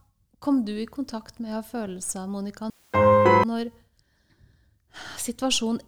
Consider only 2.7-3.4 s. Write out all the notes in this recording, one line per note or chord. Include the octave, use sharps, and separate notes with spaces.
G#2 C5 C6
F#3 B4 B5